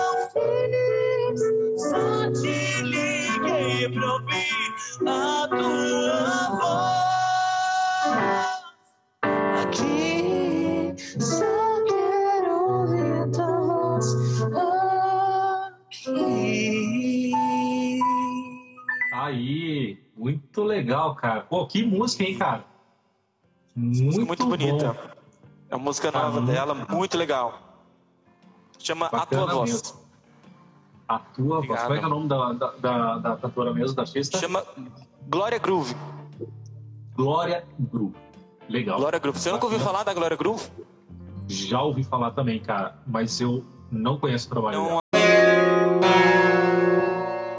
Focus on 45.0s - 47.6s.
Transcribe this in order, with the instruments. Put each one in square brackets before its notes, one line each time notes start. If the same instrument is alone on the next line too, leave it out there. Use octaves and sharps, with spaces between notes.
[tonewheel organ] F3 F#4 [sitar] G#3 C#4
[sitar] A#2 F#3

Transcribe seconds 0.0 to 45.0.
legal, cara. Pô, que música, hein, cara? Muito, Muito bonita. bom. É uma música Tá nova muito dela, muito legal. Chama A Tua Voz. mesmo. A tua voz. Obrigado. Qual é, que é o nome da, da, da, da cantora mesmo, da artista? Chama Glória Groove. Glória Groove. Legal. Glória Groove. Você nunca ouviu falar da Glória Groove? Já ouvi falar também, cara, mas eu não conheço o trabalho Não dela.